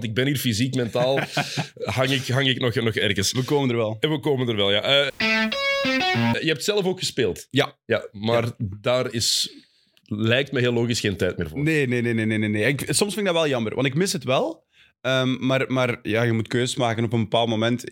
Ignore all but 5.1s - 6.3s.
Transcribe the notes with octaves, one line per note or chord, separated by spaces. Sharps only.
A3
C#5
C4
F#4
A#2